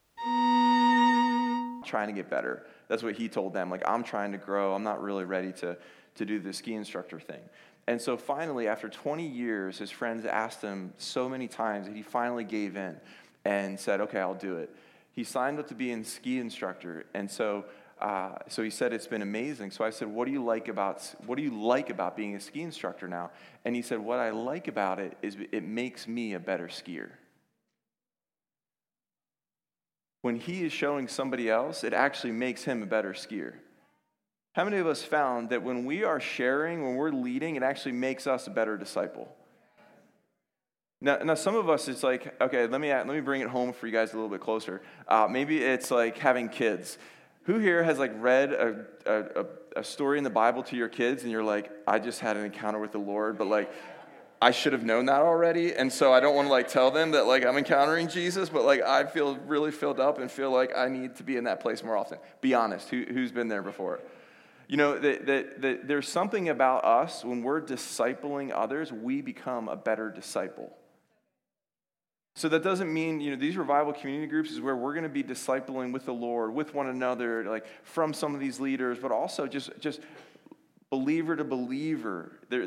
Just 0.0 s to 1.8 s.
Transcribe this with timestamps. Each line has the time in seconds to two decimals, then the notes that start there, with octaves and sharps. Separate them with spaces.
0.23 B3 A#5